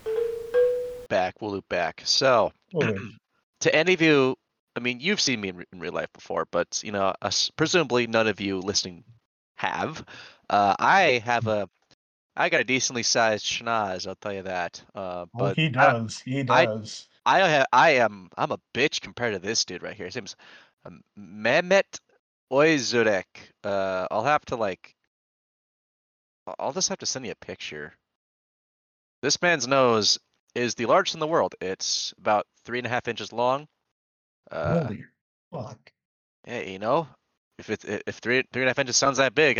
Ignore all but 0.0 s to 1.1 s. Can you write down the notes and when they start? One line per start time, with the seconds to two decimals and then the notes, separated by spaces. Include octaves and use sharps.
0.06 A4
0.16 A#4
0.54 B4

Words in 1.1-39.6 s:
back. We'll loop back. So, We'll to any of you, I mean, you've seen me in, re- in real life before, but you know, us, presumably none of you listening have. Uh, I have a, I got a decently sized schnoz. I'll tell you that. Uh, Oh, but he I- does. he does. I have I am I'm a bitch compared to this dude right here. His name's um, Mehmet Ozyurek. Uh, I'll have to like, I'll- I'll just have to send you a picture. This man's nose is the largest in the world. It's about three and a half inches long. Uh, Holy fuck. yeah, you know, if it if three three and a half inches sounds that big,